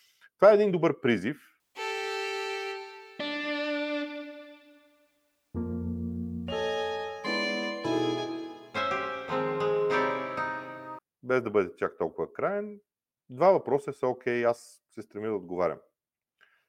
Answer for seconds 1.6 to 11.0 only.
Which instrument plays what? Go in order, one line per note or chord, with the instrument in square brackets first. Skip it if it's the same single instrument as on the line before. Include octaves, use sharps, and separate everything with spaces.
[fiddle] G4 A4
[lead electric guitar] D4
[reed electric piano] F2 F3 A#3
[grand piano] A4 F7 [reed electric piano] C#5 [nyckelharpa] D#5 G#5
[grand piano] G#3 B3 E4 [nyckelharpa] D5 [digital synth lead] C6
[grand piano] B2 D#4 [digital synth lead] E4 [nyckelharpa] G#4 G#5 [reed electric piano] A4
[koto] C#4 C5 E5 G#5
G4
D#3 F3 G#3 C4
G#3
C3 D#4 E4 G4 C#5 D5
D#4